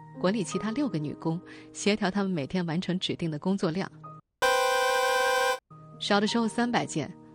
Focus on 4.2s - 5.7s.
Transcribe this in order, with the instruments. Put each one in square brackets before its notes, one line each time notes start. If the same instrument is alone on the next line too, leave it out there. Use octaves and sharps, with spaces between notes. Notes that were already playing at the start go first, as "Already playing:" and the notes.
[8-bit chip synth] B4 C5 G5